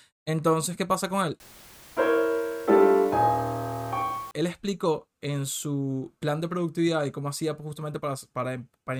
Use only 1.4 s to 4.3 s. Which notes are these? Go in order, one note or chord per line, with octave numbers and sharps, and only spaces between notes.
E4 A#4 C5 C#5
G3 A3 D4 F4 G4 A4
D#1 D#4 G#5
G5 C#6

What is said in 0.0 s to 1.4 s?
Entonces, ¿qué pasa con él?